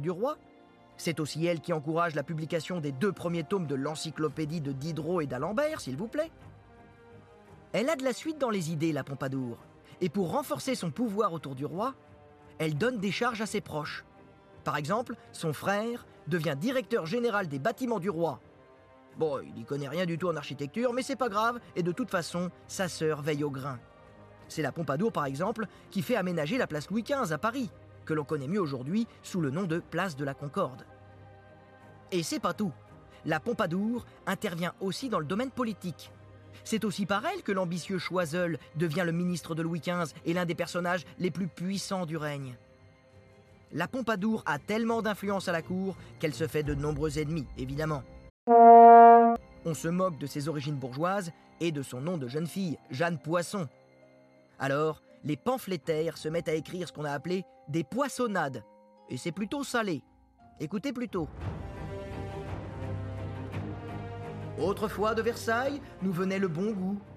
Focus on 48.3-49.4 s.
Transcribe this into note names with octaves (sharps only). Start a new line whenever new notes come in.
A#3